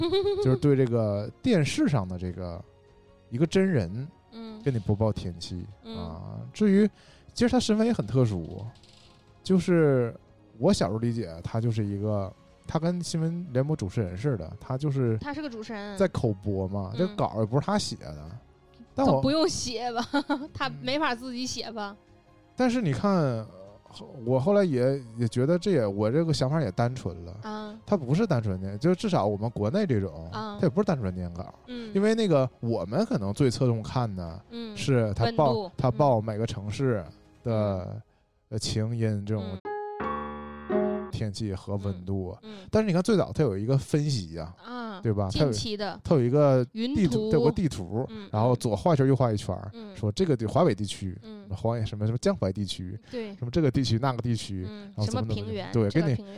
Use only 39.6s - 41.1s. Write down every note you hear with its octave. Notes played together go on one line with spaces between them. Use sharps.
G#4
D2 C#6
G#3 F#4